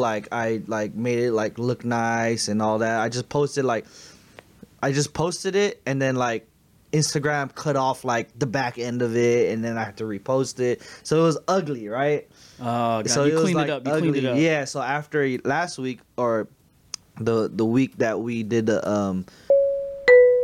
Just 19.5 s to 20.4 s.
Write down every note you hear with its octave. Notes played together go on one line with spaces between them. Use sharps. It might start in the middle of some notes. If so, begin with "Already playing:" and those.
Already playing: C#5
B4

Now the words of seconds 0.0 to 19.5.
Like I like made it like look nice and all that. I just posted like I just posted it and then like Instagram cut off like the back end of it and then I had to repost it. So it was ugly, right? Oh, God, so you it was cleaned like it up. You ugly. cleaned it up. Yeah. So after last week or the the week that we did the um